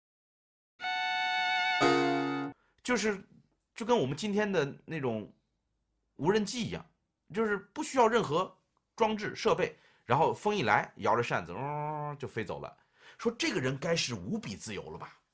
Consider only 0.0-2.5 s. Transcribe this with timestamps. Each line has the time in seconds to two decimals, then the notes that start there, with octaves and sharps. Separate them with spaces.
0.82 F#5 A5
1.81 C#3 F4 A#4